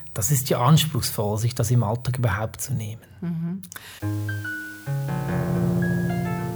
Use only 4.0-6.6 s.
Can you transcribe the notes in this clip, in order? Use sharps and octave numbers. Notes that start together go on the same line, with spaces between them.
G#2
G6
F#6
C#3
A#1
F1
A#2
G#6
F5
A4
A#2